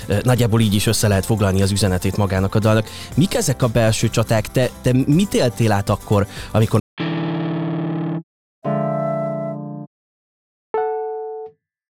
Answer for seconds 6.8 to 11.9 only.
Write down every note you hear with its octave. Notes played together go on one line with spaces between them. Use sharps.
D3 E3
D3 F3 G#3 E5
A4 F#5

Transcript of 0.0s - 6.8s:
Nagyjából így is össze lehet foglalni az üzenetét magának a dalnak. Mik ezek a belső csaták? Te, te mit éltél át akkor, amikor